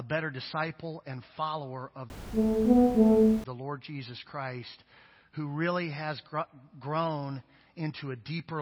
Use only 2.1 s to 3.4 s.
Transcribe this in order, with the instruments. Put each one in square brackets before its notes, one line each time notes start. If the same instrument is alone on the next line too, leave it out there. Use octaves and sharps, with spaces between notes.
[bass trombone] A3
B3
A3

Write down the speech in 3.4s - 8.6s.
the Lord Jesus Christ, who really has gr- grown into a deeper